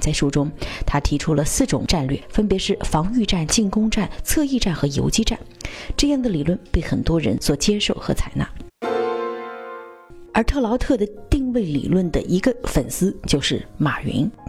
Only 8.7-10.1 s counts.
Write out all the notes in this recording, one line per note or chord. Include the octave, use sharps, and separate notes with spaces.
A#3 B3 F4 A4 C5